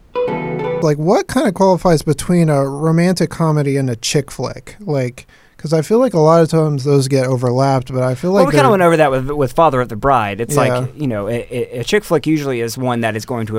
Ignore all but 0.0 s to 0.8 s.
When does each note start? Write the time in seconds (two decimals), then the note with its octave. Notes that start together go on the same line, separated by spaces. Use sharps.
0.16 B4
0.28 C#3 E3 G3 B3 F#4 A4
0.59 A4
0.64 G4 B4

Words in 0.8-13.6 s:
Like, what kind of qualifies between a romantic comedy and a chick flick? Like, because I feel like a lot of times those get overlapped, but I feel well, like we kind of went over that with with Father of the Bride. It's Yeah. like you know, a, a- a chick flick usually is one that is going to